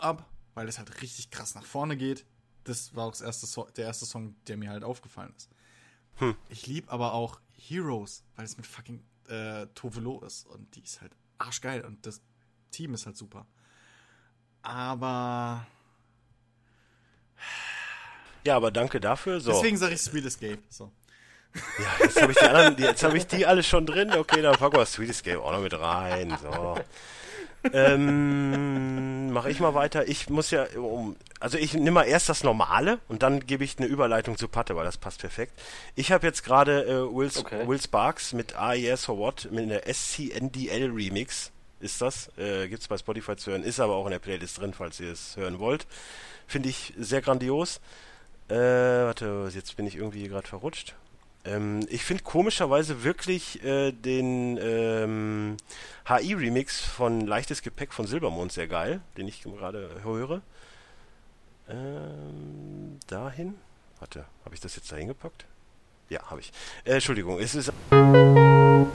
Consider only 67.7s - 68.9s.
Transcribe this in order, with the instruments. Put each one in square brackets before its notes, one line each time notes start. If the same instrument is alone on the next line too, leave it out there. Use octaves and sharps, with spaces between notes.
[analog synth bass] C#3 [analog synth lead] G#4
[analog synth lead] B4
A#4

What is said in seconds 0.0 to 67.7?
Up, weil es halt richtig krass nach vorne geht. Das war auch das erste so der erste Song, der mir halt aufgefallen ist. Hm. Ich liebe aber auch Heroes, weil es mit fucking äh, Tovelo ist und die ist halt arschgeil und das Team ist halt super. Aber ja, aber danke dafür. So. Deswegen sage ich Sweet Escape. So. Ja, jetzt habe ich die anderen, jetzt habe ich die alle schon drin. Okay, dann packen wir Sweet Escape auch noch mit rein. So ähm, Mache ich mal weiter. Ich muss ja, um, also ich nehme mal erst das Normale und dann gebe ich eine Überleitung zu Patte, weil das passt perfekt. Ich habe jetzt gerade äh, Will, okay. Will Sparks mit AES for What, mit einer SCNDL Remix ist das. Äh, gibt's bei Spotify zu hören, ist aber auch in der Playlist drin, falls ihr es hören wollt. Finde ich sehr grandios. Äh, warte, jetzt bin ich irgendwie gerade verrutscht. Ähm, ich finde komischerweise wirklich äh, den ähm, HI-Remix von Leichtes Gepäck von Silbermond sehr geil, den ich gerade höre. Ähm, dahin. Warte, habe ich das jetzt dahin gepackt? Ja, habe ich. Äh, Entschuldigung, es ist